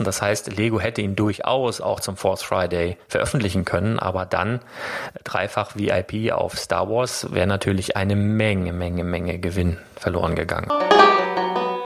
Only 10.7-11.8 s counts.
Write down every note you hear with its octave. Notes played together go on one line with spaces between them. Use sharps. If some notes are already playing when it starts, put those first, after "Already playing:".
Already playing: D4
F#3
G#4
B3 G4
F#3
F#3
B3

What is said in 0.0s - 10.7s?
Das heißt, Lego hätte ihn durchaus auch zum Fourth Friday veröffentlichen können. Aber dann dreifach VIP auf Star Wars wäre natürlich eine Menge, Menge, Menge Gewinn verloren gegangen.